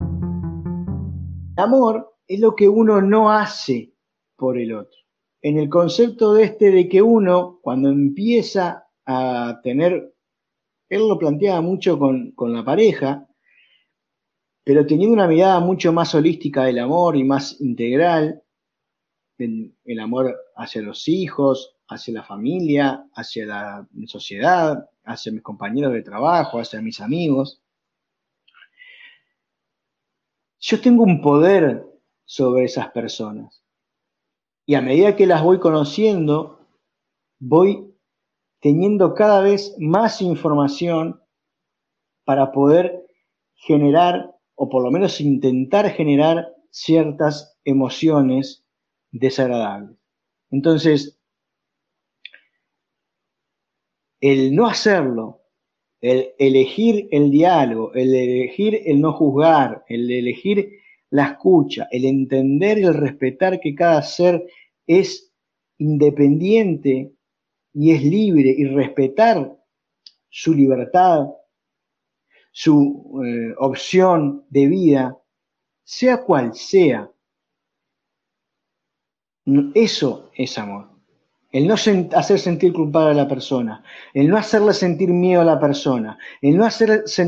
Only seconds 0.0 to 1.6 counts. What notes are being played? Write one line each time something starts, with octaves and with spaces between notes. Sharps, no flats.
F2 C#3 E3
F3
E3
F3
F2 C#3 G3